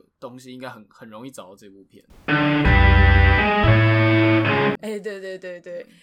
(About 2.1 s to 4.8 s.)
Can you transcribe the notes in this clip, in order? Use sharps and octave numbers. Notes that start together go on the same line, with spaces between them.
D3
B1 F2 G4 B4
G#3
A2 E4 C#5
C#2 G#3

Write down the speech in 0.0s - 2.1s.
东西，应该很很容易找到这部片。